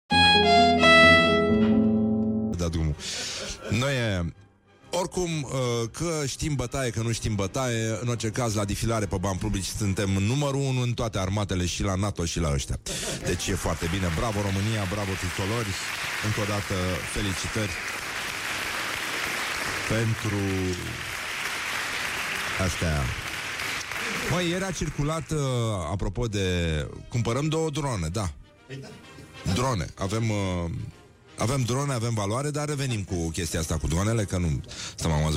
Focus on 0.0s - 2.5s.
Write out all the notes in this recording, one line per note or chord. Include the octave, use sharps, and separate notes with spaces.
F2 G#5
G#3
F5
B3
E3 E5
F2
G#3
A2
C4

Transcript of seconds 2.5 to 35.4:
dea drumul. Nu e... Oricum, uh, că știm bătaie, că nu știm bătaie, în orice caz, la defilare pe bani publici suntem numărul unu în toate armatele și la NATO și la ăștia. Deci e foarte bine. Bravo România, bravo tricolori. Încă o dată felicitări pentru astea. Măi, ieri a circulat, uh, apropo de... Cumpărăm două drone, da. Păi da. Drone. Avem... Uh, avem drone, avem valoare, dar revenim cu chestia asta cu dronele, că nu stăm am să